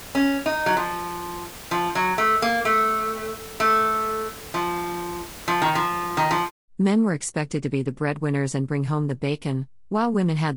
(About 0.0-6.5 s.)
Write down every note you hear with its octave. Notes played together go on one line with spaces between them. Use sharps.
C#4
D#4
F#3
F3
F3
F#3
A3
A#3
A3
A3
F3
F3
D#3
F3
D#3
F3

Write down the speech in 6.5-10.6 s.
Men were expected to be the breadwinners and bring home the bacon, while women had